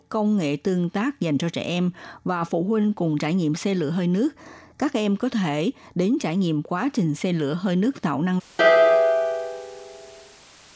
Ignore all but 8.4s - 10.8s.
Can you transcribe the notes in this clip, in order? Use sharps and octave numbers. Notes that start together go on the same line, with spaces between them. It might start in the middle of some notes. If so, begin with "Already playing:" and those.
G4 G#4 B4 E5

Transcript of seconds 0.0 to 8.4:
công nghệ tương tác dành cho trẻ em và phụ huynh cùng trải nghiệm xe lửa hơi nước. Các em có thể đến trải nghiệm quá trình xe lửa hơi nước tạo năng